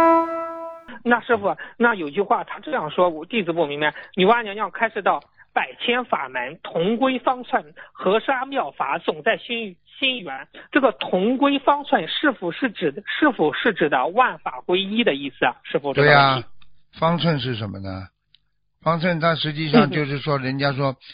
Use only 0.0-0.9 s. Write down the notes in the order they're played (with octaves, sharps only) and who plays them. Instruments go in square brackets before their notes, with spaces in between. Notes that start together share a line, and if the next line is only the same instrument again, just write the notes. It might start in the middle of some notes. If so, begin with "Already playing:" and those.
Already playing: [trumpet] E4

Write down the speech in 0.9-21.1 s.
那师傅，那有句话他这样说，我弟子不明白。女娲娘娘开示道：百千法门，同归方寸，河沙妙法，总在心心源。这个同归方寸是否是指的？是否是指的万法归一的意思啊？是否，对呀。方寸是什么呢？方寸它实际上就是说，人家说